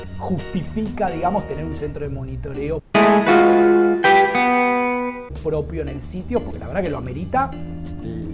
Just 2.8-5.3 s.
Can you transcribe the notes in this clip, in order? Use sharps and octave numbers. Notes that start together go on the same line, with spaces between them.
G#3 A3 E4 G#4
G#3 F4 F#4 B4
G4 B4 G5
B3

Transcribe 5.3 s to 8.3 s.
propio en el sitio, porque la verdad que lo amerita